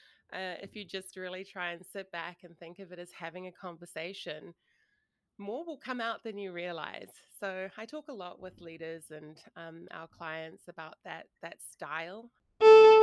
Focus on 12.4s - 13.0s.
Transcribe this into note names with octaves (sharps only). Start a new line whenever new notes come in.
A4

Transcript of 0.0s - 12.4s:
Uh, if you just really try and sit back and think of it as having a conversation, more will come out than you realize. So I talk a lot with leaders and um, our clients about that that style.